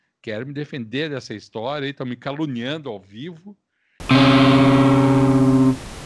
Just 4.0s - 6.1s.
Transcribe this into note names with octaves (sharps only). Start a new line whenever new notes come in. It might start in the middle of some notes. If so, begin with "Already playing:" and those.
C3 C#4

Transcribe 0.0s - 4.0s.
Quero me defender dessa história e estão me caluniando ao vivo.